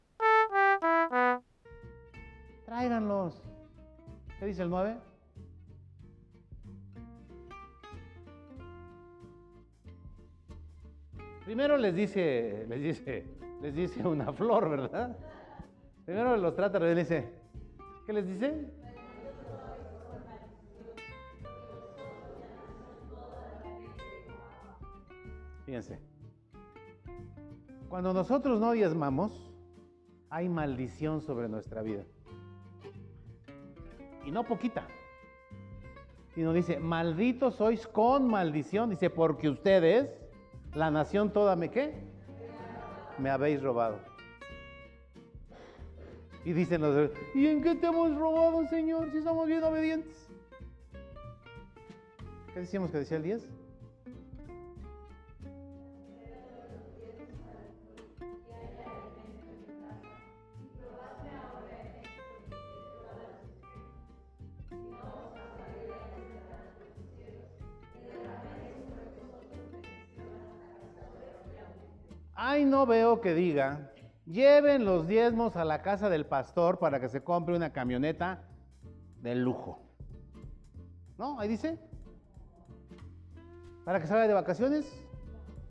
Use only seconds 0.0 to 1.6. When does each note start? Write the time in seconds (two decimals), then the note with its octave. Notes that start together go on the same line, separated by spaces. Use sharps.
0.21 A4
0.52 G4
0.83 E4
1.12 B3